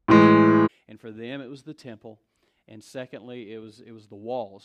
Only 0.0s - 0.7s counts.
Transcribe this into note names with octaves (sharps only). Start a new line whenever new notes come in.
A2 E3 G#3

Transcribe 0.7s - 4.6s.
And for them, it was the temple. And secondly, it was, it was the walls.